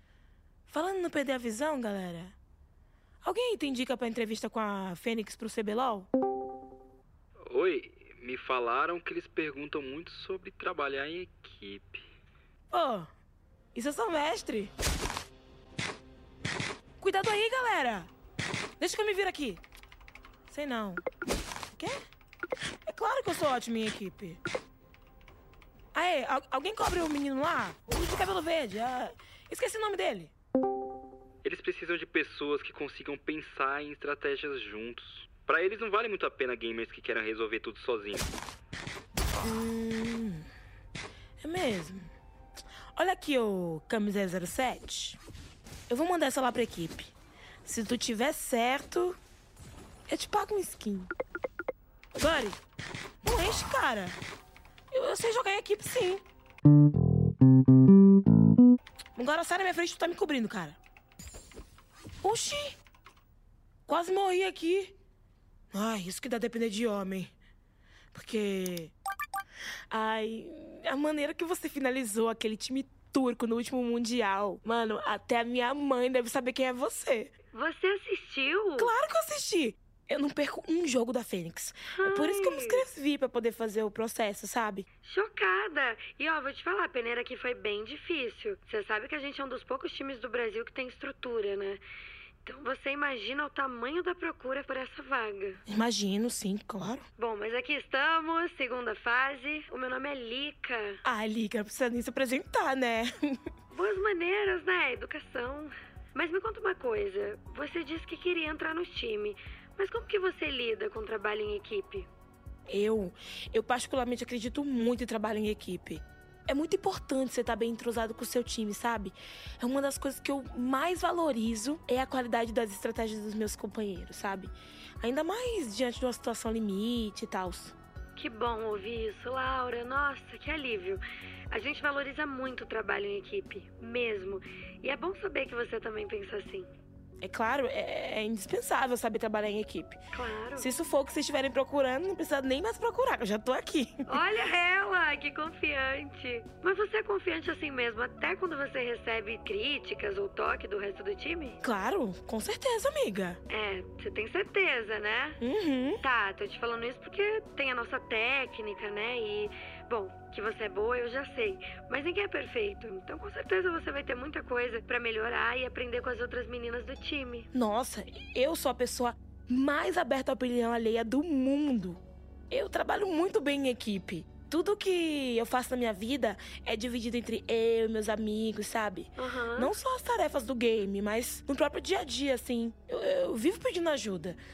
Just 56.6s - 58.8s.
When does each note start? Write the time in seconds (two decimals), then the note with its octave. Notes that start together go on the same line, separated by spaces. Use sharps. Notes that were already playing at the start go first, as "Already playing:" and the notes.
56.65 D3
56.94 E1
57.41 C3
57.68 C3
57.88 G3
58.26 A1
58.58 B3